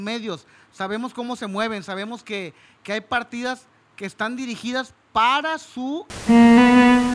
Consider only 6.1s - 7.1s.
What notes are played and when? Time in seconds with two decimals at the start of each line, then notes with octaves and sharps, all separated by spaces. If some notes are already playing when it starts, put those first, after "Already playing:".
6.28 A#3
6.57 B3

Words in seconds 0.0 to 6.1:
medios, sabemos cómo se mueven, sabemos que, que hay partidas que están dirigidas para su